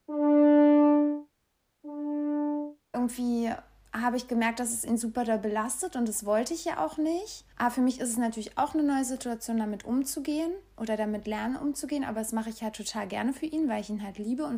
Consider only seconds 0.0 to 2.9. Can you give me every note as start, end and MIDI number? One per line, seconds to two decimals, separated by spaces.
0.10 1.18 62
1.86 2.68 62